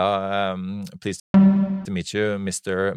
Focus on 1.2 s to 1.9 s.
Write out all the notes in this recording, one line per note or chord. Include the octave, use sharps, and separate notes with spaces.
G3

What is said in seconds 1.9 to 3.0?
to meet you, Mr.